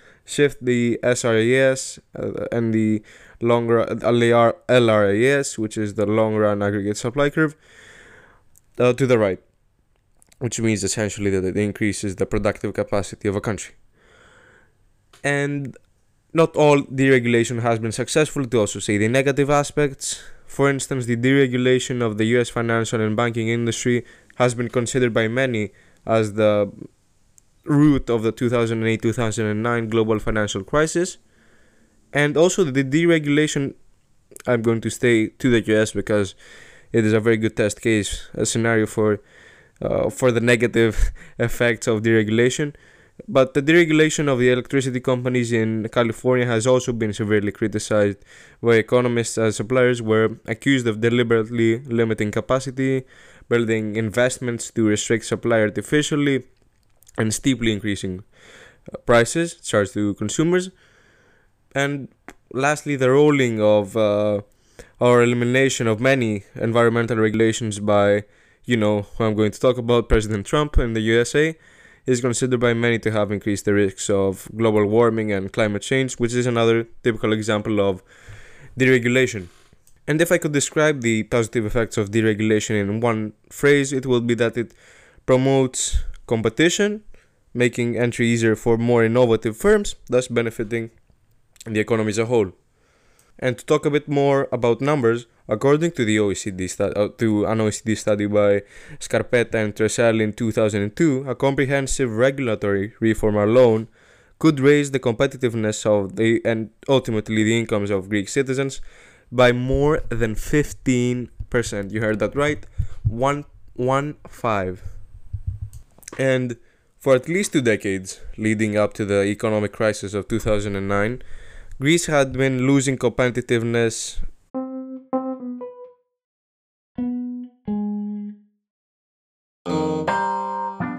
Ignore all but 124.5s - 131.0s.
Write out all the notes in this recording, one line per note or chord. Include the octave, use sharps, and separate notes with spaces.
C4
C4
B3
B4
B3
G#3
F2 D#3
G3 C5 A#5 C6
F3 B3 D4